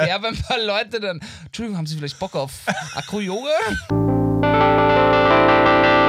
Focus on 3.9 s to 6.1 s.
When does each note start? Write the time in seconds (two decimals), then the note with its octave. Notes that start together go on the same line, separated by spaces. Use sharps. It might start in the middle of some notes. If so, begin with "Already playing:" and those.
Already playing: A1 A2 E3 D4 G4
4.08 C4
4.43 D4
4.54 A4
4.61 D4 G4
4.78 D4
4.89 D4
4.96 C4
5.13 D4
5.25 G4
5.30 C4 E4
5.48 D4 G4
5.66 D4 G4
5.84 D4 G4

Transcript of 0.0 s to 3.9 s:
Ich werbe ein paar Leute dann. Entschuldigung, haben Sie vielleicht Bock auf Akro-Yoga?